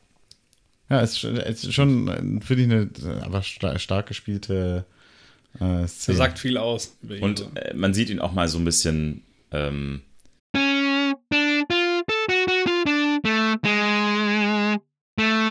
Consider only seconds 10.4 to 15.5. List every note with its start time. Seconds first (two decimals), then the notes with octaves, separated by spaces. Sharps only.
10.55 C#4
11.32 D4
11.70 F4
12.09 A4
12.29 F#4
12.48 F#4
12.67 F4
12.86 D4
13.25 A3
13.64 G#3
15.18 A3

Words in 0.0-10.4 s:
Ja, es ist schon, finde ich, eine aber star stark gespielte äh, Szene. Er sagt viel aus. Und äh, man sieht ihn auch mal so ein bisschen, ähm,